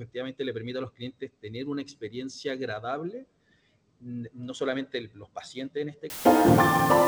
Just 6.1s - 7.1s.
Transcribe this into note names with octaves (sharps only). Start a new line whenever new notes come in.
B3 D#4 A4 C5 F5 G#5
G2 A#2 D#3 F3
G5 C6 D6 A6
C4 F4 D5 A5 B5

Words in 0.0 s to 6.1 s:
efectivamente le permita a los clientes tener una experiencia agradable no solamente los pacientes en este